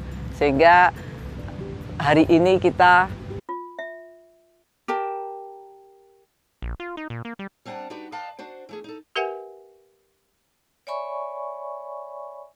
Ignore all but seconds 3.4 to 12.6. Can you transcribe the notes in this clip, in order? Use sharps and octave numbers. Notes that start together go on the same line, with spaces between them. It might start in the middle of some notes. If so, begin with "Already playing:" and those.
F4
E5
G4 A#4 A5
A#1
F4
D#4
A#2
A#3
G3
G3 C4 D4 F#5 A5 A#5
D4 D#4 F#4 G4 B4
B4 D5 D#5 F5 G5 A5
D4 F#4 C5
E3 A3 G#4
D#4 A4
G4 A#4 B4 E5 F#5 G#5
C#5 D5 E5 G#5 B5 C#6